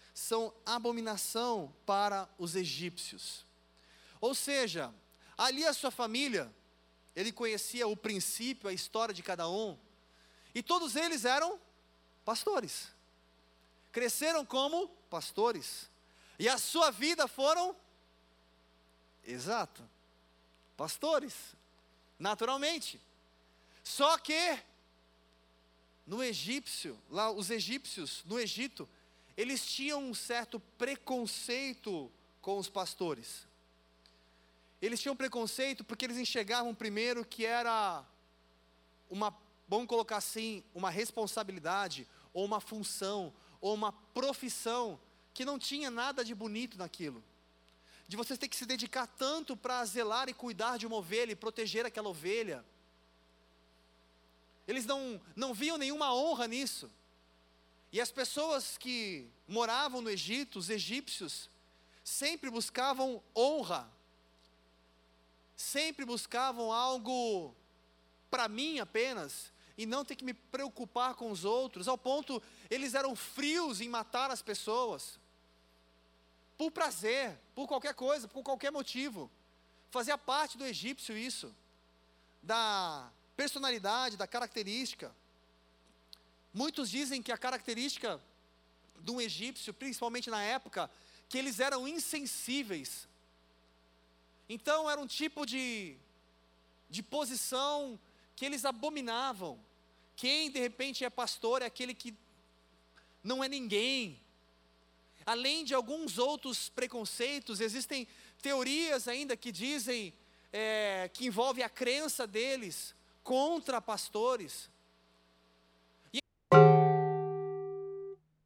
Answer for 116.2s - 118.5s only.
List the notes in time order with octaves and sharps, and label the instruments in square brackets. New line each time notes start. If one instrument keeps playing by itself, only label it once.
[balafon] D#3 G#4 [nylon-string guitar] G4 F#5 A5